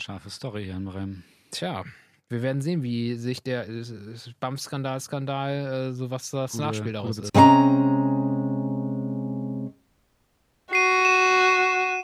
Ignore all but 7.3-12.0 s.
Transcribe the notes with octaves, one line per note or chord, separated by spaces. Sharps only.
C3 G#3 C#4 F5 A#5
F#4 C7 D#7
E7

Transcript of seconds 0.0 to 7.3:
Scharfe Story hier in Bremen. Tja, wir werden sehen, wie sich der BAM-Skandal, Skandal, äh, so was das Nachspiel daraus gute ist.